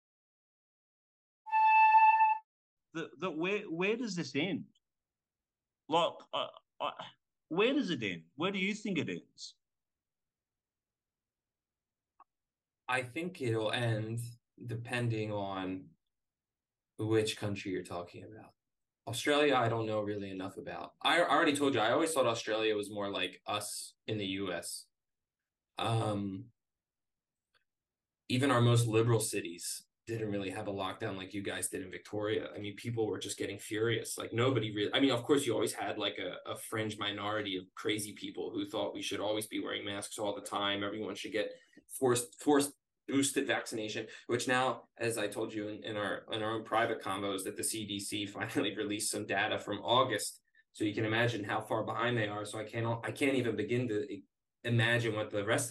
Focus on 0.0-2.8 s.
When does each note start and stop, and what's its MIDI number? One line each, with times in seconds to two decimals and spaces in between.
1.48 2.31 81